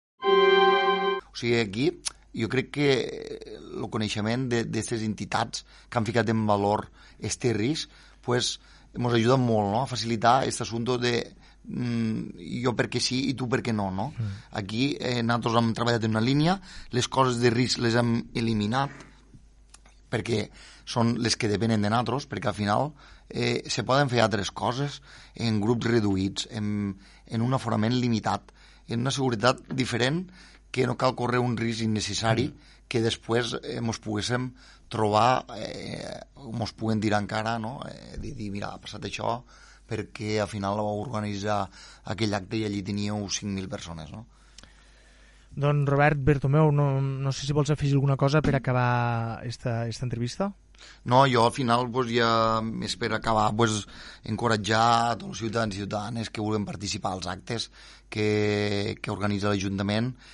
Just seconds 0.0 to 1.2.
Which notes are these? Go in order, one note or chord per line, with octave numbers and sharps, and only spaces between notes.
F#3 G4 G5 C6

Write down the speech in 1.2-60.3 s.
O sigui, aquí jo crec que el coneixement d'aquestes entitats que han ficat en valor este risc pues, ens ajuda molt no? a facilitar aquest assumpte de mm, jo perquè sí i tu perquè no, no? Mm. Aquí eh, nosaltres hem treballat en una línia, les coses de risc les hem eliminat, perquè són les que depenen de nosaltres, perquè al final eh, se poden fer altres coses en grups reduïts, en, en un aforament limitat, en una seguretat diferent que no cal córrer un risc innecessari mm. que després eh, mos poguéssim trobar, eh, mos puguen dir encara, no? eh, dir, dir, mira, ha passat això perquè al final va organitzar aquell acte i allí teníeu 5.000 persones, no? Doncs Robert Bertomeu, no, no sé si vols afegir alguna cosa per acabar esta, esta entrevista. No, jo al final pues, ja més per acabar pues, encoratjar a tots els ciutadans i ciutadanes que vulguin participar als actes que, que organitza l'Ajuntament.